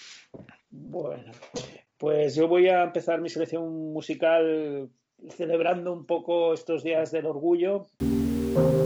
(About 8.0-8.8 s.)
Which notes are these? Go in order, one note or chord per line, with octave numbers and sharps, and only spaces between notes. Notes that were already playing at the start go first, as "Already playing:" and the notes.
Already playing: D#2 C#3
C3 D#3 C5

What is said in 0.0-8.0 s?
Bueno, pues yo voy a empezar mi selección musical celebrando un poco estos días del orgullo.